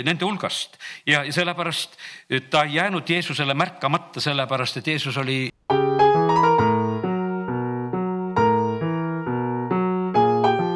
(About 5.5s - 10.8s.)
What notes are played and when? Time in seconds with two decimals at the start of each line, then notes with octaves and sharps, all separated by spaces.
5.70 C#3 G4 G5
5.99 G#4 G#5
6.14 E3
6.29 A#5
6.36 B5
6.43 A#4 A#5
6.58 A2 A#4 A#5
7.03 F#3
7.48 B2
7.93 F#3
8.36 A2 A#4 A#5
8.81 E3
9.26 B2
9.71 F#3
10.14 A#2 G#4 G#5
10.44 G4 G5
10.59 F3